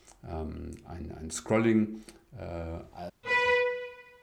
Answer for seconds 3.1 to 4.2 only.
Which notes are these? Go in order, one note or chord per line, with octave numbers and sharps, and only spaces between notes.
B4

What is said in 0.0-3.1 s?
ähm, ein, ein Scrolling äh,